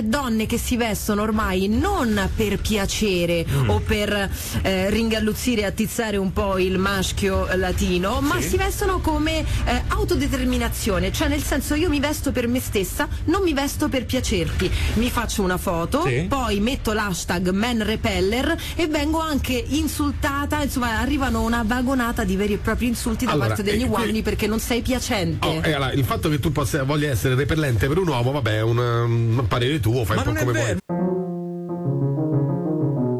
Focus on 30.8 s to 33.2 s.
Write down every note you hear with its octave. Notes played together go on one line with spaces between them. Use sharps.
F3
F#3
F3
F3
C#3
C#3
D#3
C#3
F3
D#3
C#3
B2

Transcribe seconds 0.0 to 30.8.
donne che si vestono ormai non per piacere Mm. o per eh, ringalluzzire e attizzare un po' il maschio latino, ma si vestono come eh, autodeterminazione, cioè nel senso io mi vesto per me stessa, non mi vesto per piacerti, mi faccio una foto, Sì. poi metto l'hashtag man repeller e vengo anche insultata, insomma arrivano una vagonata di veri e propri insulti da Allora, parte degli e qui- uomini perché non sei piacente. Oh, e allora, il fatto che tu possa, voglia essere repellente per un uomo, vabbè, è un, um, parere tuo, fai Ma un po' non è come vero, vuoi.